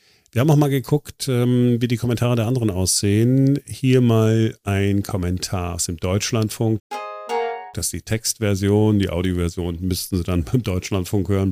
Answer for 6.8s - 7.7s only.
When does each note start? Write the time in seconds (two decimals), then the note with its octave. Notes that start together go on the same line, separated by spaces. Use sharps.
6.91 G#4 C5 D#5
7.29 A#3 G#4 C#5 F#5 A#5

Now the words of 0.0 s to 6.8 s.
Wir haben auch mal geguckt, ähm, wie die Kommentare der anderen aussehen. Hier mal ein Kommentar aus dem Deutschlandfunk.